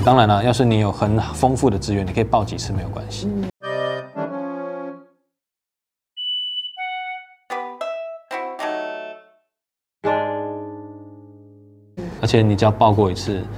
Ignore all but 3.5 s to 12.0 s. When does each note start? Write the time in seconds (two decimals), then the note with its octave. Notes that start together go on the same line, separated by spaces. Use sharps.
3.63 C3 G3 D5 D#5 G6
4.15 D#3 E3 G3 A3 C#4 D4
4.29 F3 C#4
6.17 F#7
6.77 F#5
7.50 B3 G4 B4
7.81 E5
8.31 C4 E4 F#4
8.59 F#3 A3 D#4 G4
10.04 G#2 G#3 D4 D5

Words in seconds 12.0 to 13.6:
而且你只要爆过一次，